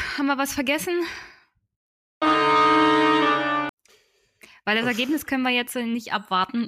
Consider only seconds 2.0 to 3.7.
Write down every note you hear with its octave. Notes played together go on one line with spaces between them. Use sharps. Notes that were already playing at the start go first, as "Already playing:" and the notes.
D3 D#4
C#3 D4